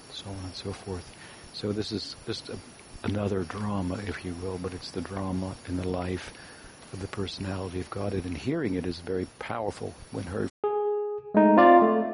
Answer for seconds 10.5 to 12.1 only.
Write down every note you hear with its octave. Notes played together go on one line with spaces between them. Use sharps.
G#4
G#3 A3 D#4
C4 F4 D5
A3